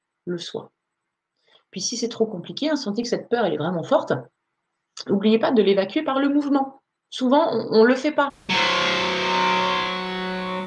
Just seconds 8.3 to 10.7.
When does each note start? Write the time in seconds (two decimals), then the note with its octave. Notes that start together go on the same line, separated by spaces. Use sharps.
8.50 F#3 C5